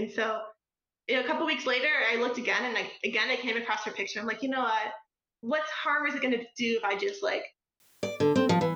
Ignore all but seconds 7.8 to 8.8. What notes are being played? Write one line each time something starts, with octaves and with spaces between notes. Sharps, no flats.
D5
D3
C4
F3
E3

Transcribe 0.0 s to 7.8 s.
And so you know, a couple weeks later, I looked again and I, again, I came across her picture. I'm like, you know what? What harm is it going to do if I just like